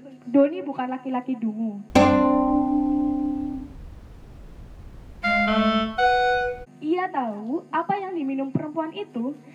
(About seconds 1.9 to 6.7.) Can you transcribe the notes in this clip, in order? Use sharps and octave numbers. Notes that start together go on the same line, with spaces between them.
C4 D4
G#3 F5
A3
B4 F#5